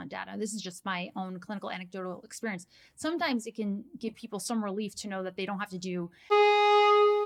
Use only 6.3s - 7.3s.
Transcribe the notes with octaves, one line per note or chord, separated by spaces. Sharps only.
G#4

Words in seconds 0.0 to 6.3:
on data. This is just my own clinical anecdotal experience. Sometimes it can give people some relief to know that they don't have to do